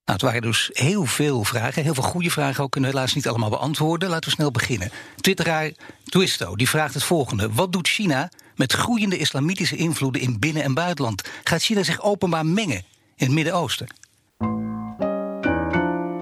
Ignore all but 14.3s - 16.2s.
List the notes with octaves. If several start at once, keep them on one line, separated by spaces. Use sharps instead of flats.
A1 C6
G3 C#4 D#5
E2 C#4 D#4 D5 F#6 D7
F3 D4 E4 A#5 F#6 C#7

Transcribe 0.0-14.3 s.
Nou, het waren dus heel veel vragen, heel veel goede vragen ook. Kunnen we helaas niet allemaal beantwoorden. Laten we snel beginnen. Twitteraar Twisto, die vraagt het volgende. Wat doet China met groeiende islamitische invloeden in binnen- en buitenland? Gaat China zich openbaar mengen in het Midden-Oosten?